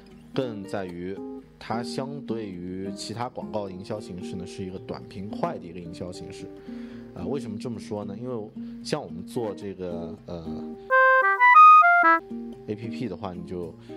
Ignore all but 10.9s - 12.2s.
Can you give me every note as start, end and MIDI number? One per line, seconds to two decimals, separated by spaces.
10.91 11.19 72
11.23 11.34 67
11.39 11.53 83
11.55 11.80 87
11.83 12.03 77
12.04 12.14 64